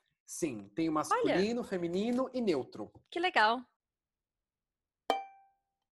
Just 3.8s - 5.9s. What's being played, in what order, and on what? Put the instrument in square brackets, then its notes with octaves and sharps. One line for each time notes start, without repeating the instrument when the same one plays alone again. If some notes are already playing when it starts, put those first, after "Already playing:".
[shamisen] G5